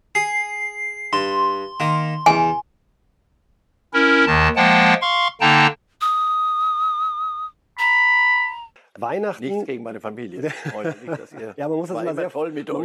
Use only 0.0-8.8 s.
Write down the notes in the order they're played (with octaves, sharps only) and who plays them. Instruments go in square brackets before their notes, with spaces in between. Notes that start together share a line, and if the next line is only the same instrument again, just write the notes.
[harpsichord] G#4 [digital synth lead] C7
[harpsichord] G2 [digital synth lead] C6
[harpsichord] D#3 A#3
[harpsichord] E2 [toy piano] G#5
[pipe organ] C#4 E4 A#4
D#2 D#3 A5
F3 G#3 A#3 F#5 G5 A5
F5 C6 C#6
D3 A#3 D#4 G5 A5 A#5
[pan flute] D#6
[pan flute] A#5 [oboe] B5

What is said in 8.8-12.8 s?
Weihnachten. Nichts gegen meine Familie. Nicht, ja, man muss das war immer sehr, toll mit man euch.